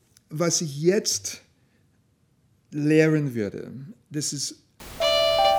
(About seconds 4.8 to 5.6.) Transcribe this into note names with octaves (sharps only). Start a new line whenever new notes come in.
D5 E5
E5
G5